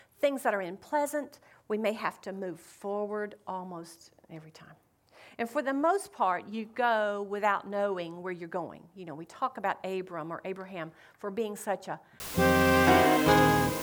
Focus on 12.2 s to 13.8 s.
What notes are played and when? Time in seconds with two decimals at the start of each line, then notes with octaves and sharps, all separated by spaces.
12.37 F2 D#3 F3 F#3 C4 G4 C5
12.87 C#4 E4 F#4
13.26 A#1 D#2 E3 G#3 G#4